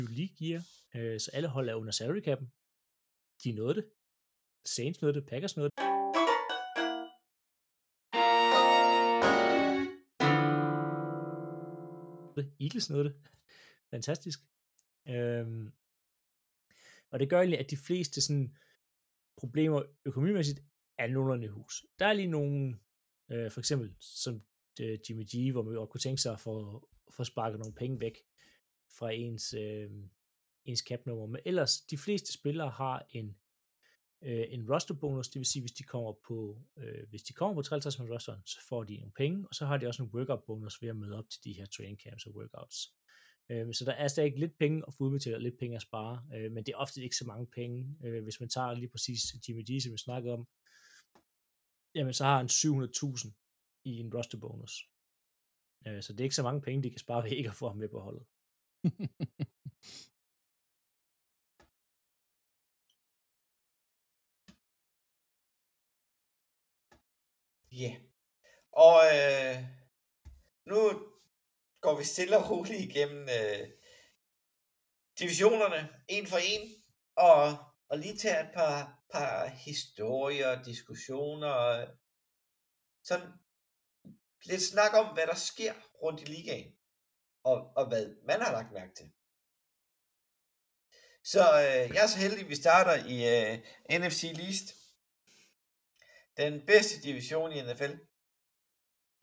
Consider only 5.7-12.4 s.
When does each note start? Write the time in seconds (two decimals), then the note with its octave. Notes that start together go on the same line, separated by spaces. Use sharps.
5.78 G3 C#4
6.14 F#3 E4 E5 C#6
6.27 A#4 B4 C#5 A5
6.49 F#5
6.76 A#3 E4 F#5
8.14 A#3 F4 A#5
8.51 C4 D#5
9.22 G3 G#3 C#4 F#4 C#5
10.20 D3 E3 F3 B3